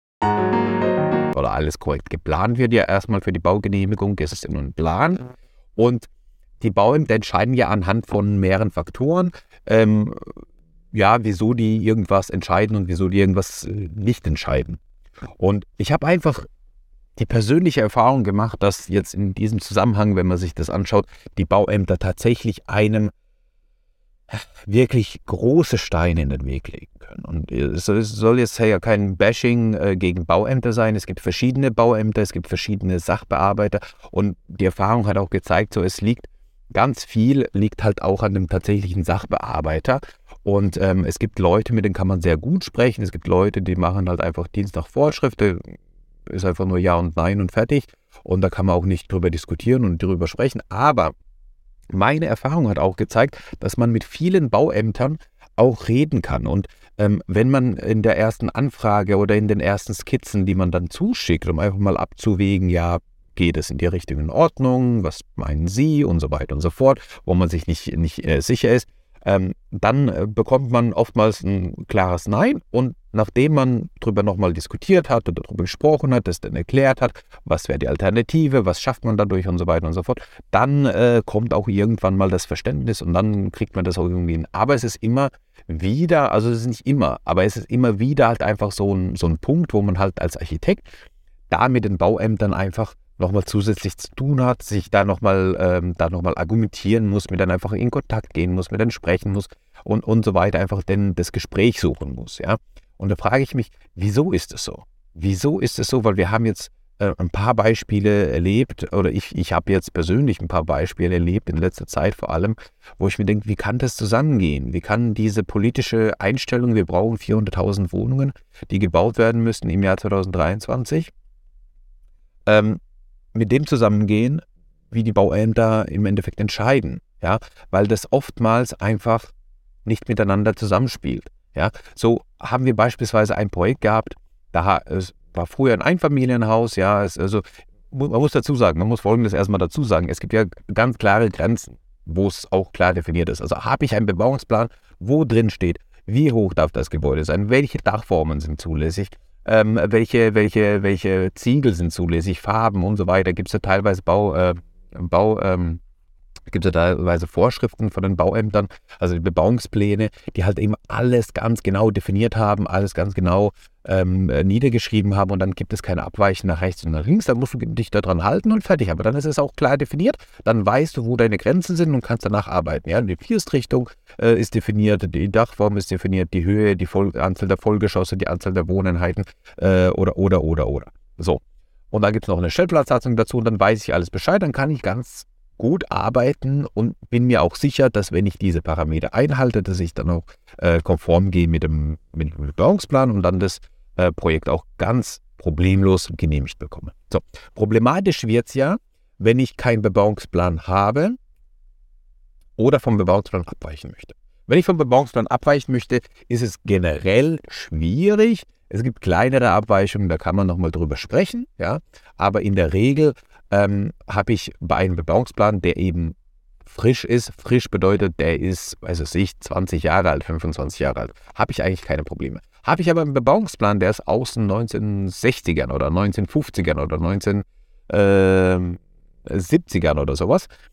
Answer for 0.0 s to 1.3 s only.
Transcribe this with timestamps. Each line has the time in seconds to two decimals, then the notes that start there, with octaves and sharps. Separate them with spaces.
0.22 G#2 F#5 A#5
0.37 F#3
0.53 A#3
0.67 F#3
0.81 F#3 C5 D#5
0.97 D#3
1.12 A#3 F#4